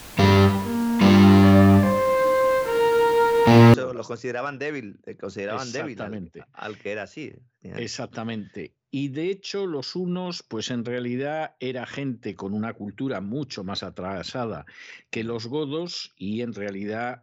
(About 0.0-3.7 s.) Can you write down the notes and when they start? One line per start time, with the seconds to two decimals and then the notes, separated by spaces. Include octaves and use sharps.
0.19 G2 G3
0.60 A#3
1.01 G2 G3 F4
1.42 D5
1.83 C5
2.65 A#4
3.47 A#2 A#3